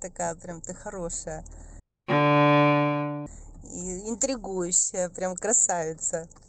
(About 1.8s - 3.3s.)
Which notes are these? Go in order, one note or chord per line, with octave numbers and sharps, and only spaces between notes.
D3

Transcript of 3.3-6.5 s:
и интригующая, прям красавица.